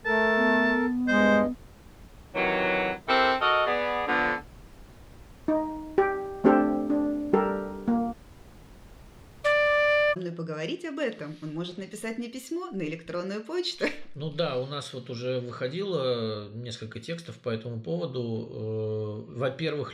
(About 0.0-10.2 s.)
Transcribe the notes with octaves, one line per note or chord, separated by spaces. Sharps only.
A3 A4 A#4 A5
B3
G2 G#3 C5 D#5
C3 D#3 E3 F#3
C4 E4 G4 A4 A#4 C5
F#4 A4 A#4 D#5
B3 G#4 D5
D3 F3 B3
D#4
G4
A3 C4 D4 G4 A4 C5
D4
G3 G4 A4 A#4
A#3
D5